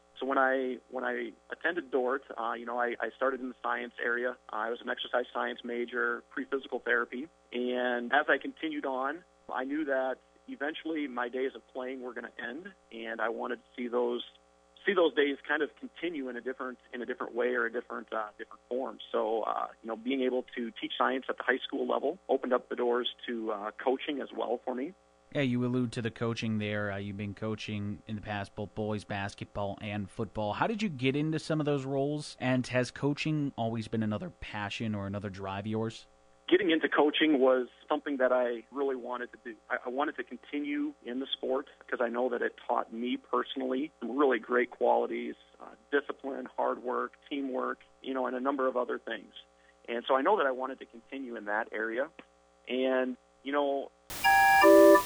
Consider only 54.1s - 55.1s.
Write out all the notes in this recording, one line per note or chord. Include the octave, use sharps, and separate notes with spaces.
G5 A#5 G#6
E4 G4 D5